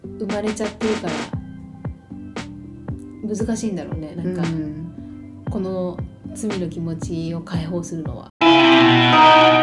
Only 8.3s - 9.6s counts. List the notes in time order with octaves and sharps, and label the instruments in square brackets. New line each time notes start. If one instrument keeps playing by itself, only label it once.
[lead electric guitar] C#3 [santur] E4
[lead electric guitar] C3
B2
[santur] D#4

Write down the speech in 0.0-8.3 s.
生まれちゃってるから難しいんだろうね。なんか、うん。この罪の気持ちを解放するのは。